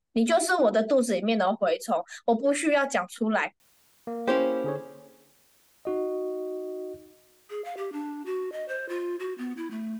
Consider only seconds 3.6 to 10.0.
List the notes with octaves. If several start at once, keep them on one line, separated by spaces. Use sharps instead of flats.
A#3
C#4 E4 G4 C5
D3 G#4 C#5
D#4 F#4 D#5
G#4
F5
G4
D4
F#4
D#5
C5
F4
F#4
B3
E4
A3